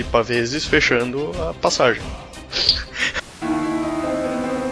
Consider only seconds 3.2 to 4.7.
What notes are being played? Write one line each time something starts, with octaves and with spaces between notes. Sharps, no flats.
D#2 D#3 E4
E4
D#4
C4
B3
C4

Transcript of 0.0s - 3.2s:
paveses fechando a passagem.